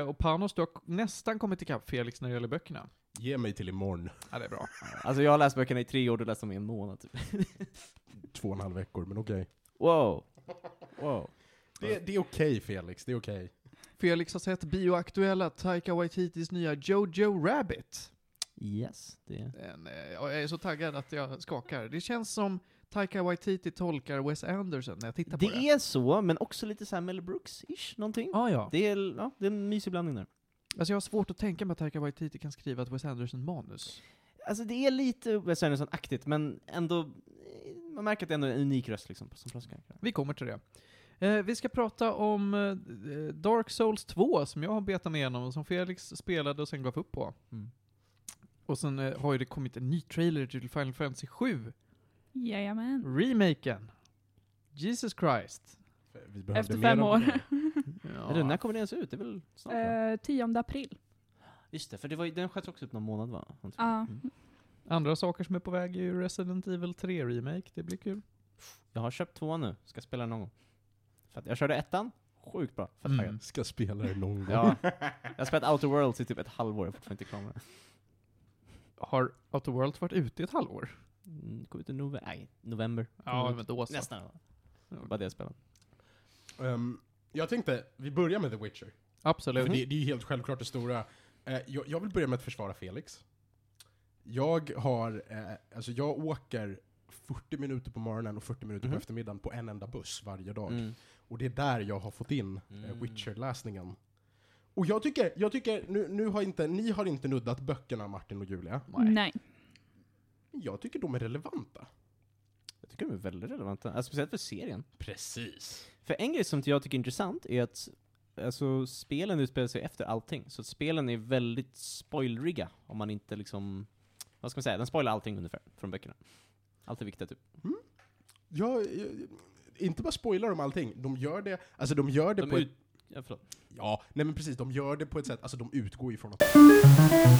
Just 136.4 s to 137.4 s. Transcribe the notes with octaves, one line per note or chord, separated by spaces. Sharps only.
D5
D4
G#4
C#3
D#3
E4
B2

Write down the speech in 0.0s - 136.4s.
Eh, och Panos, du har nästan kommit ikapp Felix när det gäller böckerna. Ge mig till imorgon. Ja, det är bra. Alltså jag har läst böckerna i tre år, du läste dem i en månad typ. Två och en halv veckor, men okej. Wow. Wow. Det, det är okej Felix, det är okej. Felix har sett bioaktuella Taika Waititis nya Jojo Rabbit. Yes, det är... Eh, jag är så taggad att jag skakar. Det känns som Taika Waititi tolkar Wes Anderson när jag tittar på det. Det är så, men också lite såhär Mel Brooks-ish, någonting. Ja, ja. Det är, ja, det är en mysig blandning där. Alltså jag har svårt att tänka mig att Taika Waititi kan skriva ett Wes Anderson-manus. Alltså det är lite Wes Anderson-aktigt, men ändå, man märker att det är en unik röst liksom, som pratar. Vi kommer till det. Eh, vi ska prata om eh, Dark Souls 2, som jag har betat mig igenom och som Felix spelade och sen gav upp på. Mm. Och sen eh, har ju det kommit en ny trailer till Final Fantasy 7, Jajamän. remaken. Jesus Christ. Vi behövde Efter fem år. Ja. Eller, när kommer det ens ut? Det är väl snart? Eh, 10 april. Just det, för det var, ju- den sköts också upp någon månad va? Ja. Mm. Andra saker som är på väg är ju Resident Evil 3 Remake, det blir kul. Jag har köpt två nu, ska spela den någon gång. För att jag körde ettan, sjukt bra. Fett Mm. Ska spela det någon gång. Ja, jag har spelat Outer Worlds i typ ett halvår, jag är fortfarande inte klar med det. Har Outer Worlds varit ute i ett halvår? Mm, kom ut i november, nej, november. Ja, men då så. Nästan. Det var bara det jag spelade. Ehm, jag tänkte, vi börjar med The Witcher. Absolut. För det, det är ju helt självklart det stora. Eh, jag, jag vill börja med att försvara Felix. Jag har, eh, alltså jag åker 40 minuter på morgonen och 40 minuter Mhm. på eftermiddagen på en enda buss varje dag. Mm. Och det är där jag har fått in eh, Mm. Witcher-läsningen. Och jag tycker, jag tycker nu, nu har inte, ni har inte nuddat böckerna Martin och Julia. Nej. Jag tycker de är relevanta. Jag tycker de är väldigt relevanta, alltså, speciellt för serien. Precis. För en grej som jag tycker är intressant är att alltså, spelen utspelar sig efter allting, så att spelen är väldigt spoilriga om man inte liksom, vad ska man säga, den spoilar allting ungefär från böckerna. Allt är viktigt typ. Jag, jag, inte bara spoilar de allting, de gör det, alltså de gör det De på ut... ett, Ja, förlåt. Ja, nej men precis, de gör det på ett sätt, alltså de utgår ifrån att